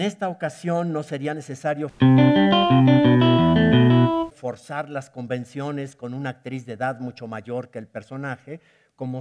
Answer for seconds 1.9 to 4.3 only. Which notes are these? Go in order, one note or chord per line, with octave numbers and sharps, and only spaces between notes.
C3
D4
G3
F4
C3
D4
B2
E4
E2
A3
B2
E4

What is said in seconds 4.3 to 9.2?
forzar las convenciones con una actriz de edad mucho mayor que el personaje, como